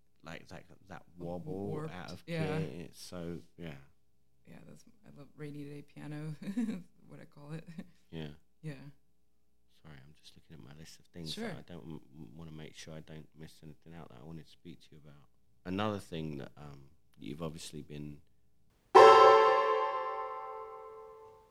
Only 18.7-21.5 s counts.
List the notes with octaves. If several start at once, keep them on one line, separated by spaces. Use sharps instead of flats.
G4 A4 C5 C#5 A5